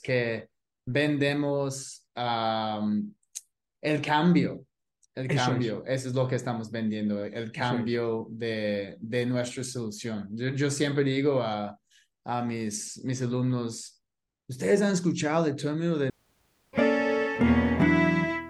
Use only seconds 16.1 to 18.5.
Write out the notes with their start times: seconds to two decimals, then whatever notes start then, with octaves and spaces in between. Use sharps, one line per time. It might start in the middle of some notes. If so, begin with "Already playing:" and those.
16.78 A#3 C#4 A4 D5
17.41 E2 B2 A#3 C#4
17.80 E3 F#3 D4 E4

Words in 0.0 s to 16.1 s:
que vendemos um, el cambio, el Eso es. cambio, eso es lo que estamos vendiendo, el cambio de, de nuestra solución. Yo, yo siempre digo a, a mis, mis alumnos, ¿ustedes han escuchado el término de